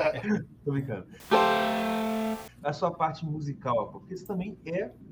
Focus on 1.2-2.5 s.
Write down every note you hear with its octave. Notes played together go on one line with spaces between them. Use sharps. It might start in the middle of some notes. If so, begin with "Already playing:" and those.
A3 G4 A4 C5 F5